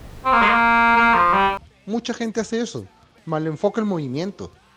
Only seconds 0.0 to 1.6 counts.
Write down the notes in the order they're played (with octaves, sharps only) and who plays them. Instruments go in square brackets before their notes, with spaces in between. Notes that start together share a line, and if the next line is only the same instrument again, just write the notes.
[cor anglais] C4
A#3
G#3
A#3
A#3
F3
G3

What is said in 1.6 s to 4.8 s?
mucha gente hace eso. Mal enfoca el movimiento.